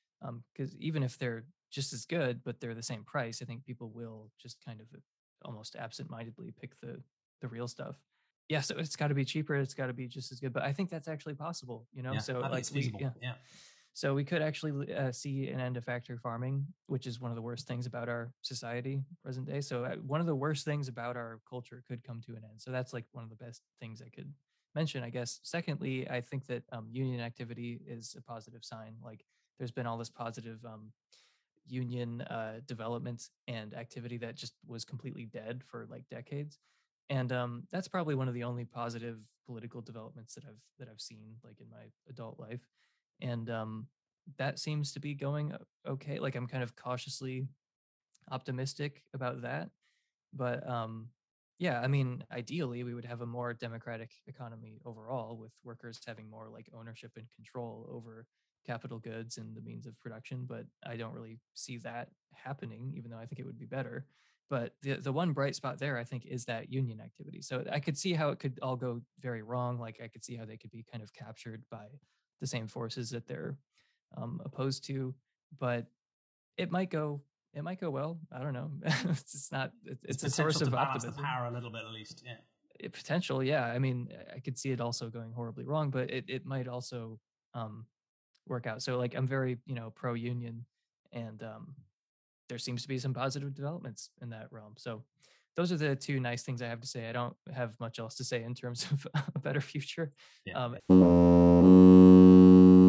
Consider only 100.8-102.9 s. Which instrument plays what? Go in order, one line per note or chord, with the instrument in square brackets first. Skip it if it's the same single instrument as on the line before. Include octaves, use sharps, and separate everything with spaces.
[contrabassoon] F#2
F2
F#2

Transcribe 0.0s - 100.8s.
um because even if they're just as good but they're the same price i think people will just kind of almost absent-mindedly pick the the real stuff. Yeah, so it's got to be cheaper. It's got to be just as good. But I think that's actually possible. You know, yeah, so like we, yeah. yeah. So we could actually uh, see an end to factory farming, which is one of the worst things about our society present day. So uh, one of the worst things about our culture could come to an end. So that's like one of the best things I could mention, I guess. Secondly, I think that um, union activity is a positive sign. Like there's been all this positive um, union uh, development and activity that just was completely dead for like decades and um, that's probably one of the only positive political developments that I've that I've seen like in my adult life, and um, that seems to be going okay. Like I'm kind of cautiously optimistic about that, but um, yeah, I mean, ideally we would have a more democratic economy overall, with workers having more like ownership and control over capital goods and the means of production. But I don't really see that happening, even though I think it would be better. But the, the one bright spot there, I think, is that union activity. So I could see how it could all go very wrong. Like I could see how they could be kind of captured by the same forces that they're um, opposed to. But it might go. It might go well. I don't know. it's, it's not. It's, it's a source of optimism. The power a little bit, at least. Yeah. It, potential, yeah. I mean, I could see it also going horribly wrong, but it it might also um, work out. So like, I'm very you know pro union, and um, there seems to be some positive developments in that realm. So those are the two nice things I have to say. I don't have much else to say in terms of a better future. Yeah, um, yeah.